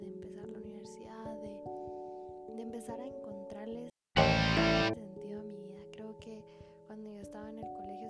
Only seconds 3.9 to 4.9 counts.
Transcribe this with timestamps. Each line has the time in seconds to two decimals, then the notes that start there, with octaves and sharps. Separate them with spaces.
4.17 A1 D#2 G3 C5 F#5
4.57 A2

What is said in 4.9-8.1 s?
sentido a mi vida. Creo que cuando yo estaba en el colegio,